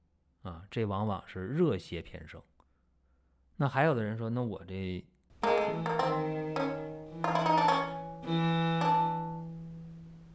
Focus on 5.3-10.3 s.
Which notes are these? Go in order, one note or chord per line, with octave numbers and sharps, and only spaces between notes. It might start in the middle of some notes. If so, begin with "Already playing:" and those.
G#3 A#3
A3
E3
A#3
D#3 C4
C#4
E3
F4
E4
D#4
D4
C#4
E3
D4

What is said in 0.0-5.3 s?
啊，这往往是热邪偏盛。那还有的人说，那我这